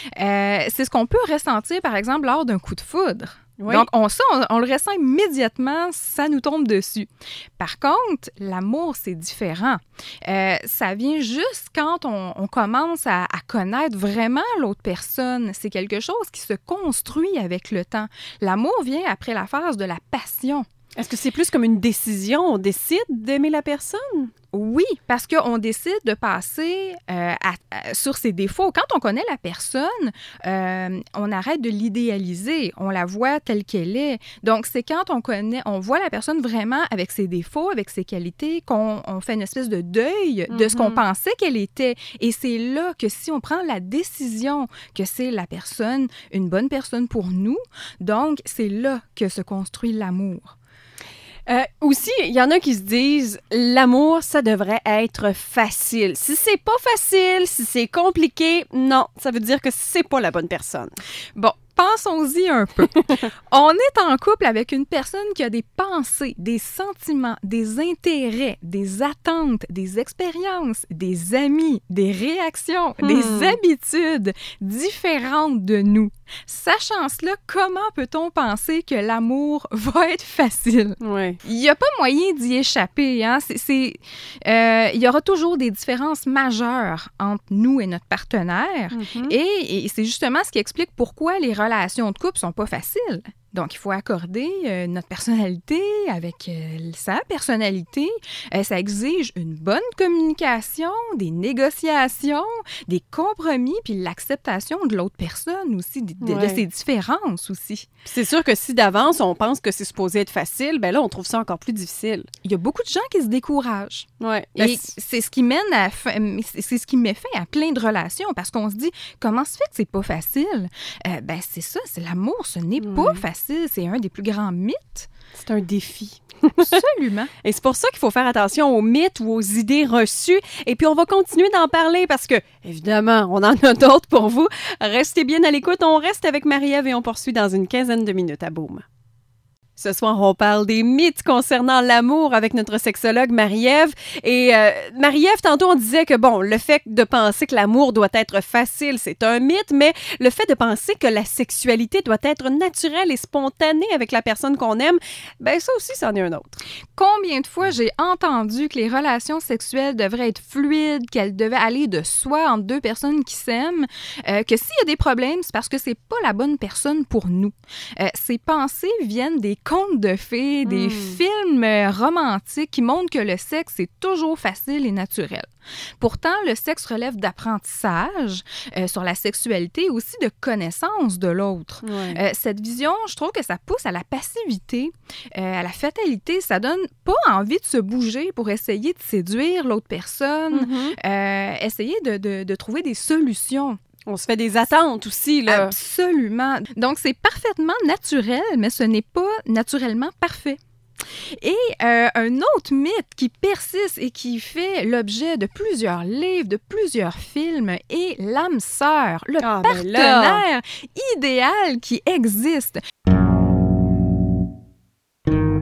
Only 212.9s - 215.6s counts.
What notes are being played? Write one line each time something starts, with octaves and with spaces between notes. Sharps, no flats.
A#1 F#2
G1 D#3